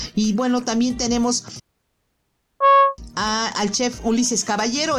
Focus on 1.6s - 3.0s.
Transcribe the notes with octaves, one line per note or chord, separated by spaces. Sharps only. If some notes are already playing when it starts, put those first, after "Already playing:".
C#5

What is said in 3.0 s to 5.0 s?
al chef Ulises Caballero.